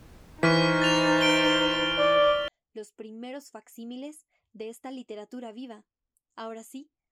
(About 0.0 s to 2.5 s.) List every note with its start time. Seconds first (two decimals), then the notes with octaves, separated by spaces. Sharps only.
0.43 E3 D#4 C5 C#6 F6 B6
0.82 A6 F7
1.21 F6 D7 G7
1.99 D5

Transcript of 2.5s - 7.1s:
los primeros facsímiles de esta literatura viva, ahora sí,